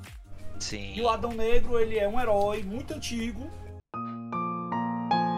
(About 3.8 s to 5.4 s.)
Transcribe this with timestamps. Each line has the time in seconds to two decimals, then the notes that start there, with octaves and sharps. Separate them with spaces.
3.94 A#2 D#6
4.32 F3 D6
4.72 A#2 A#5
5.11 F3 G#5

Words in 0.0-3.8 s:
Sim. E o Adão Negro, ele é um herói muito antigo.